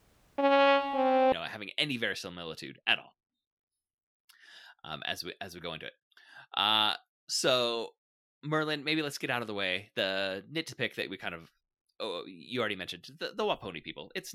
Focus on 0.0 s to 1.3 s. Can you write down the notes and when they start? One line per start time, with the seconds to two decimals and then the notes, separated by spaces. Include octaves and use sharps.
0.39 C#4
0.95 C4